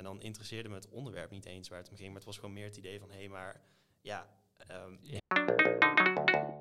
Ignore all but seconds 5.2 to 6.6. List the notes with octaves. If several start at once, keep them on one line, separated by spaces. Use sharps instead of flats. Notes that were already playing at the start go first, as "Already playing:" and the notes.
F#3 D4
A#1
D#4
A#1
D3 D#4
F#3 D#4
F#4
D2
F#4
D2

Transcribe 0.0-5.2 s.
En dan interesseerde me het onderwerp niet eens waar het om ging. Maar het was gewoon meer het idee van, hé, hey, maar ja, ehm, Ja.